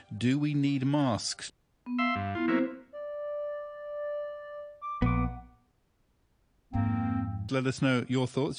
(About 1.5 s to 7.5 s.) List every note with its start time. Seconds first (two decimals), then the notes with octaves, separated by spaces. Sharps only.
1.86 B3
1.99 E5 F5 C6 E6
2.16 G2
2.35 B3 E4 F4
2.48 F#3 A#3 C4 C5 E5
2.93 D5
4.82 D6
5.02 A#1 B3 F#5 D6
6.74 F2 G#2 A#3 C4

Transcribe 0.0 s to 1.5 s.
Do we need masks?